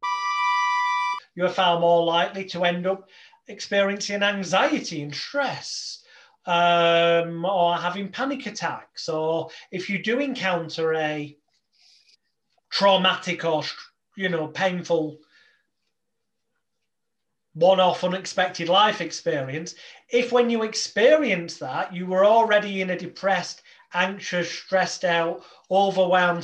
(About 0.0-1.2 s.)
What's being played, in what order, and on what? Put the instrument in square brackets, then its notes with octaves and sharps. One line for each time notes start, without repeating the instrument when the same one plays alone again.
[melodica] B5 D6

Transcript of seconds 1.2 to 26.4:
You are far more likely to end up experiencing anxiety and stress um, or having panic attacks, or if you do encounter a traumatic or you know painful one-off unexpected life experience if when you experience that you were already in a depressed anxious stressed out overwhelmed